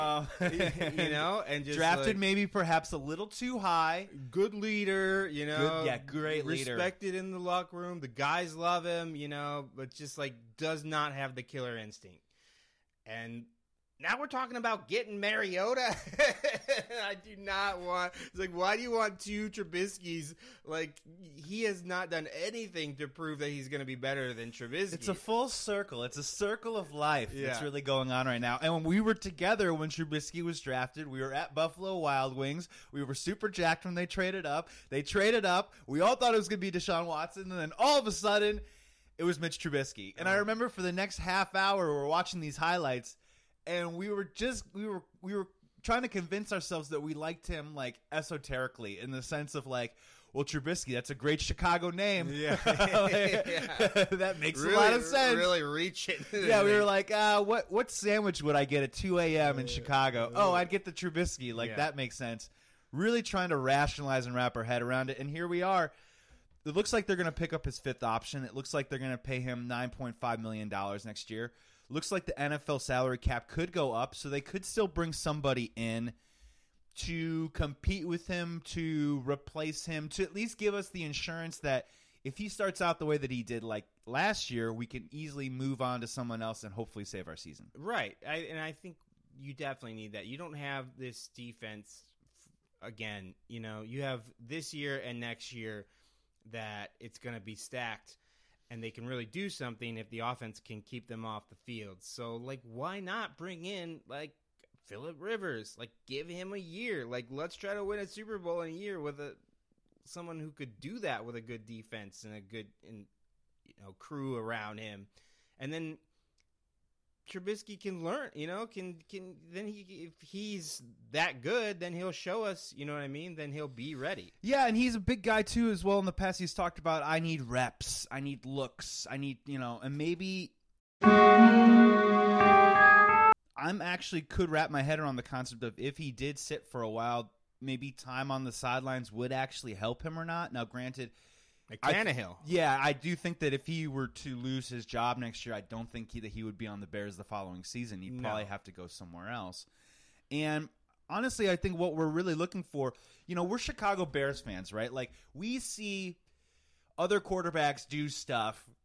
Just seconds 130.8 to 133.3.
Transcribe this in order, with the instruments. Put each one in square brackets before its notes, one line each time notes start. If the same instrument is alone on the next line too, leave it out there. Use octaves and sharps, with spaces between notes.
[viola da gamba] G#3 [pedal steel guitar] F#4
[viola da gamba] A#3
G#3
[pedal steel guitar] G4
G#4
A4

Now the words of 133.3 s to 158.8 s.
I'm actually could wrap my head around the concept of if he did sit for a while, maybe time on the sidelines would actually help him or not. Now, granted. Like I- Yeah, I do think that if he were to lose his job next year, I don't think he, that he would be on the Bears the following season. He'd No. probably have to go somewhere else. And honestly, I think what we're really looking for, you know, we're Chicago Bears fans, right? Like we see other quarterbacks do stuff